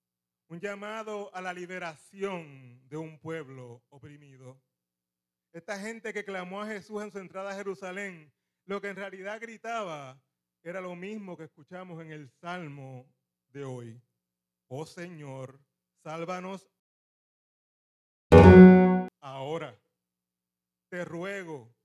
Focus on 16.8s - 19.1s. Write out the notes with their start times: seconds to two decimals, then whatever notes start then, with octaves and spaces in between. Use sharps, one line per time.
18.32 E2
18.38 E3
18.43 F#3